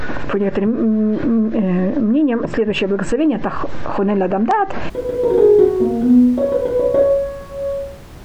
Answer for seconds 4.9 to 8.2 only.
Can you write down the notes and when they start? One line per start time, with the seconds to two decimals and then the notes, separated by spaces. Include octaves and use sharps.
4.95 B4
5.09 B4
5.23 A#4
5.30 F#4
5.38 G#4
5.59 F#4
5.80 A#3
6.01 B3
6.38 C#5
6.52 B4
6.65 B4
6.79 C#5
6.94 C#5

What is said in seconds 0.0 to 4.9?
по некоторым э, мнениям. Следующее благословение это Хунель Адамдат,